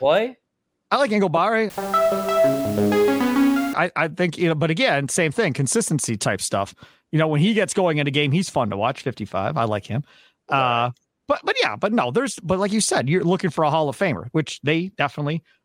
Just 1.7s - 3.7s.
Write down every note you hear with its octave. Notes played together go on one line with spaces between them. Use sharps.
G3
E5
G3
E5
C#3
G#2
G#2
G#4
C#4
B3
C#4
F5